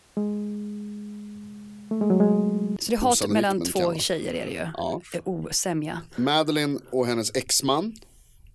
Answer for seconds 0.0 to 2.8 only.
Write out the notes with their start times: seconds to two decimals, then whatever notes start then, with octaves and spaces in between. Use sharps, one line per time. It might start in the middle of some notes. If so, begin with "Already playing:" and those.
0.17 G#3
1.91 A3
2.01 G#3
2.10 F#3
2.20 G#3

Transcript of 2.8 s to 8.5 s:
Så det är hatet Osannolikt, mellan två tjejer är det ju. Ja. Osämja. Madeleine och hennes exman